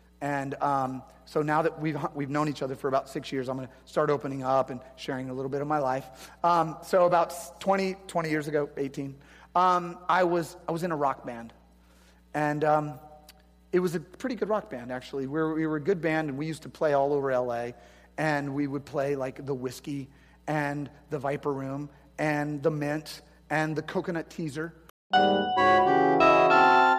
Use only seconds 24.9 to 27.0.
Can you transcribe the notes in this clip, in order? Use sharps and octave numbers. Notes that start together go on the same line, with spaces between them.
D#2 G#2 G3 F#5
C#2 G#2 F#4 C#5 B5
C#3 E3 C#4 G4
E4 D#5 E5 D#6
C4 E5 A5 F6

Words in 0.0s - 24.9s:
And um, so now that we've, we've known each other for about six years, I'm going to start opening up and sharing a little bit of my life. Um, so about 20, 20 years ago, 18, um, I, was, I was in a rock band. And um, it was a pretty good rock band, actually. We were, we were a good band, and we used to play all over LA. And we would play like the Whisky and the Viper Room and the Mint and the Coconut Teaser